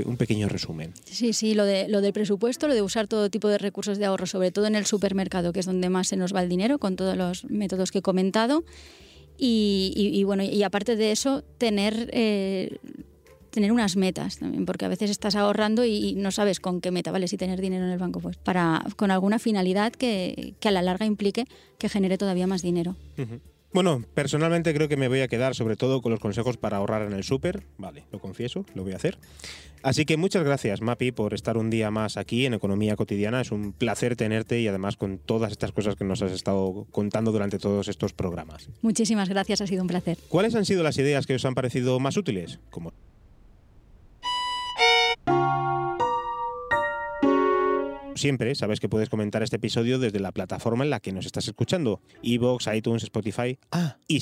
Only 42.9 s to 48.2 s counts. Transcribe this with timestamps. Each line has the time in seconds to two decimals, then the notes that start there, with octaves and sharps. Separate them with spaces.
44.24 B5
44.78 A#4 F#5
45.27 C#3 F4 G5 A#5 C#6
46.00 B4 A#5 D6
46.71 D5 A#5 F6 A#6
47.22 C#4 F#4 G#4